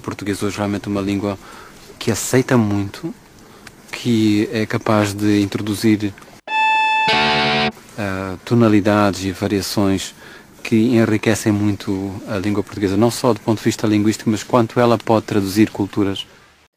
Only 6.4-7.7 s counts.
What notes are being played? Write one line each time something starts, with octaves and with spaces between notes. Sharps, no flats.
A5
A3 F#4